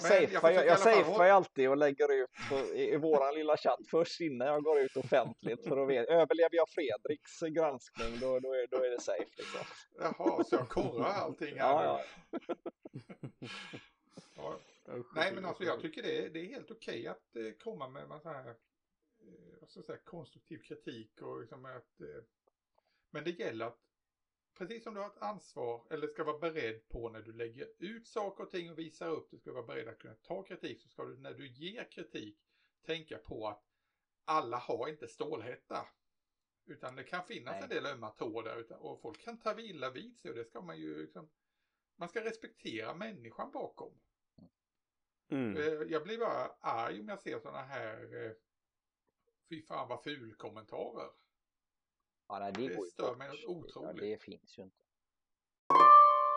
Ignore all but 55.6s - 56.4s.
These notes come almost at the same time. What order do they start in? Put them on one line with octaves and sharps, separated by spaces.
C#6 C6 D5